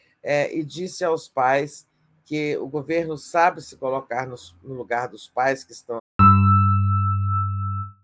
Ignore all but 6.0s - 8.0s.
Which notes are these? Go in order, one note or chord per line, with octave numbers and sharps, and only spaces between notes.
G2 E6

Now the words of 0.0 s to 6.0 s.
é, e disse aos pais que o governo sabe se colocar no, no lugar dos pais que estão